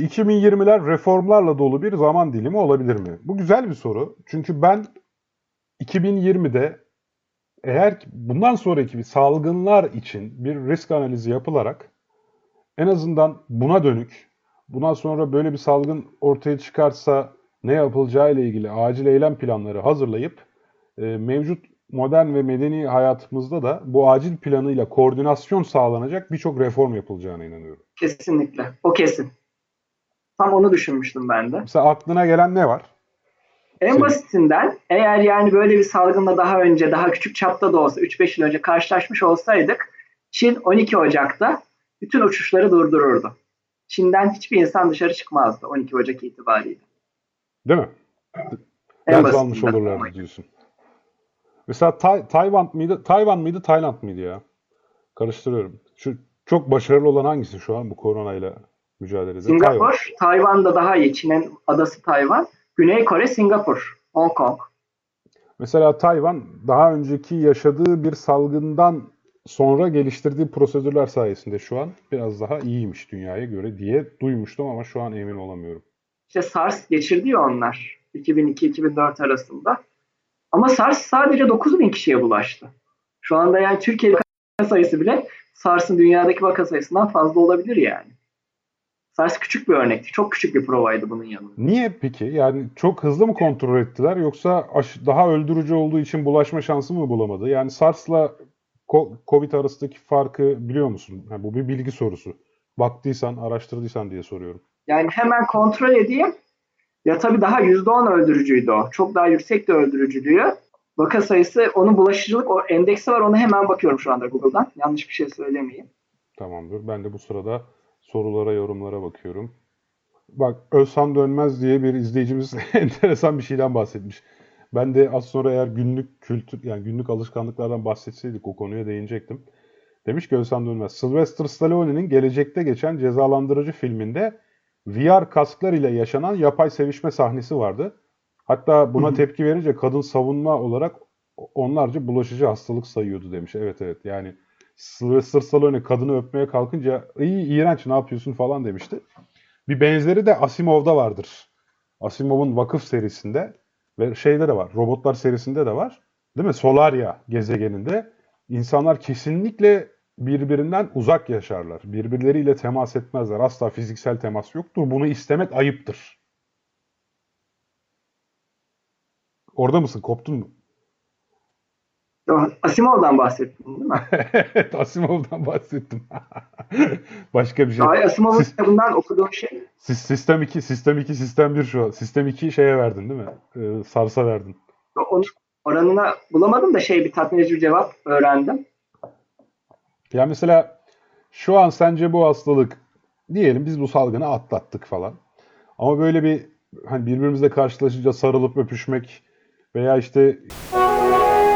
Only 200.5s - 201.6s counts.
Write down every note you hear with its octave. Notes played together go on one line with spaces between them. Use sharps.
B2 F#4
G#4
E2
F#4
F#4
E2 G#4